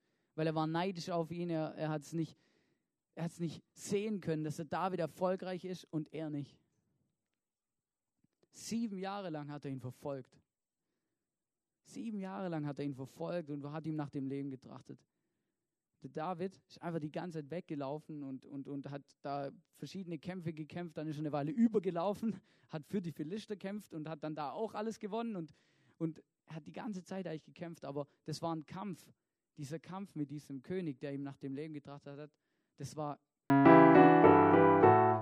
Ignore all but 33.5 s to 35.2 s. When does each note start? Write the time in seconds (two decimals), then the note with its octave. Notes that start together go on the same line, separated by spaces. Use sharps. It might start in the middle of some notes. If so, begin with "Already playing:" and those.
Already playing: C#3
33.65 E3 E4 G4
33.95 E3 D4 F#4
34.24 G2 F#4 A4
34.53 E3 G4 B4
34.83 A2 F#4 A4